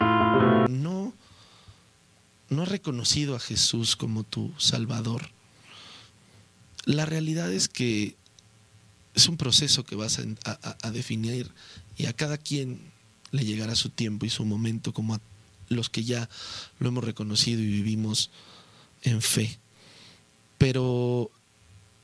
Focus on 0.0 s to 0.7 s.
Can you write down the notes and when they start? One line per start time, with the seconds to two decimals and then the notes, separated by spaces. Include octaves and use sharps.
0.01 A2 F4
0.20 A2
0.34 C3
0.40 B2 A3